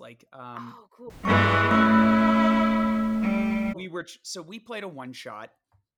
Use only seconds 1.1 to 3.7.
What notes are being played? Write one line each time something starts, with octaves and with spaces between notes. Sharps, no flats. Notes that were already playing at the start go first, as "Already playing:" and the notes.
G2 E3 G#3 C#6
A3 C#4 E4 B5 E6
G3